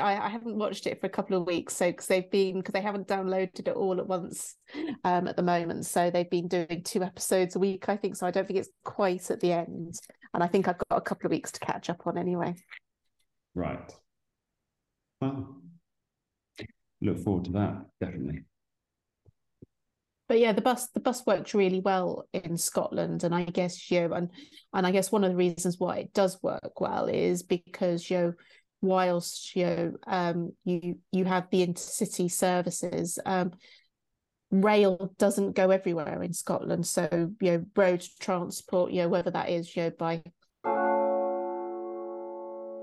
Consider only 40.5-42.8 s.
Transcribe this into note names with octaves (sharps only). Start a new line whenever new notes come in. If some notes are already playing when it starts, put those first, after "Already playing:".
A3 C#4 F4 F5
F#5
F5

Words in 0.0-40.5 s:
I, I haven't watched it for a couple of weeks, so because they've been because they haven't downloaded it all at once um, at the moment, so they've been doing two episodes a week, I think. So I don't think it's quite at the end, and I think I've got a couple of weeks to catch up on anyway. Right. Well, look forward to that definitely. But yeah the bus the bus works really well in scotland and i guess you know, and and i guess one of the reasons why it does work well is because you know whilst you know, um you you have the intercity services um rail doesn't go everywhere in scotland. So you know road transport you know whether that is you know by